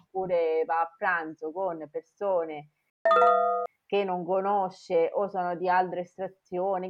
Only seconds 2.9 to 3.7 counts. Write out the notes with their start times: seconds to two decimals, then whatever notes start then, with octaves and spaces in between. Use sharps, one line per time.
3.05 E5
3.11 D#6
3.16 B4
3.21 F5
3.27 D#6